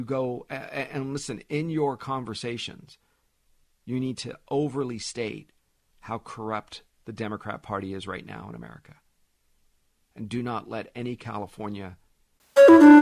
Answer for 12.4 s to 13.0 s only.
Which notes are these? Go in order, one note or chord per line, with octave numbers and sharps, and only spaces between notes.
C#5
E4
D4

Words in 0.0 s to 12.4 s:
go and listen in your conversations you need to overly state how corrupt the Democrat Party is right now in America. And do not let any California